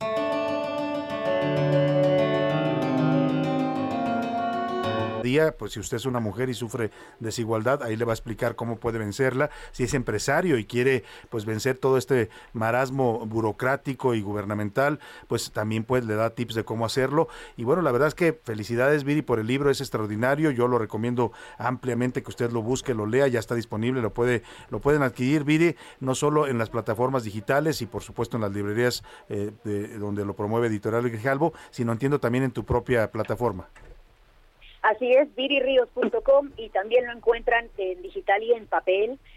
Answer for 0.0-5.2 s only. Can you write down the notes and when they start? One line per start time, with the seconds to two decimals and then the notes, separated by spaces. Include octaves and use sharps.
0.01 A3
0.16 D4
0.32 D4
0.48 D4
0.64 D4
0.78 D4
0.94 D4
1.10 A3
1.25 F#3
1.42 D3
1.56 D3
1.72 F#3
1.88 F#3
2.03 F#3
2.18 A3
2.34 F#3
2.49 D#3
2.65 C3
2.82 C4
2.97 D#3
3.12 F#3
3.29 D#3
3.43 C4
3.59 C4
3.75 A2
3.91 A#3
4.06 A#3
4.22 A#3
4.37 F#4
4.53 F#4
4.68 F#4
4.83 A2
4.99 A2